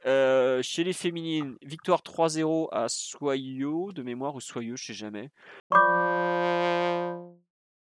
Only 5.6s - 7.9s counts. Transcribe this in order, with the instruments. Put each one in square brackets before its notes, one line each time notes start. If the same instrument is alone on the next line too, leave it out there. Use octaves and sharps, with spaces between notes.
[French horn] F3 [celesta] D5 B5 G6 [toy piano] C#6 D6